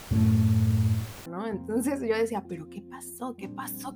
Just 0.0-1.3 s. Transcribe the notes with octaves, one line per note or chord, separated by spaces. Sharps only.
F#2 A2 A3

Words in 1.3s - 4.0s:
¿no? Entonces yo decía, pero ¿qué pasó? ¿Qué pasó